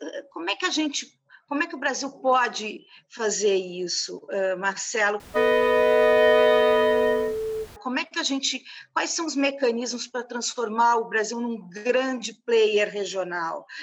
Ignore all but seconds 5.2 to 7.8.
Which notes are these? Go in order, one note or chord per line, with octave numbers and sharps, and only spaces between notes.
B3 A4 D#5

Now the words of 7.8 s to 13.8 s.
Como é que a gente, quais são os mecanismos para transformar o Brasil num grande player regional?